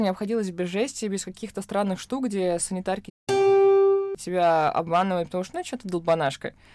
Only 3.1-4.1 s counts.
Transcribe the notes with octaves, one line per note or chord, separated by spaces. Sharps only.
G4